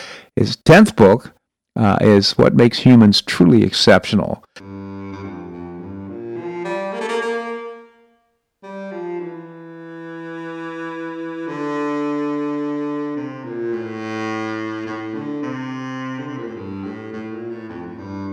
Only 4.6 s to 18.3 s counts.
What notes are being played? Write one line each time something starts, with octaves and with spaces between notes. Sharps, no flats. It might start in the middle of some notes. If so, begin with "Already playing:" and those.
Already playing: G2
G2
F2
F2
G2
A#2
F3
G3
A#3
A3
A#3
A#3
G3
F3
E3
D3
C3
A#2
A2
A2
D3
C3
D3
C3
A#2
A2
G2
A2
A2
A#2
A2
F2
A2
G2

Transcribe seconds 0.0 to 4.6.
His 10th book uh, is What Makes Humans Truly Exceptional.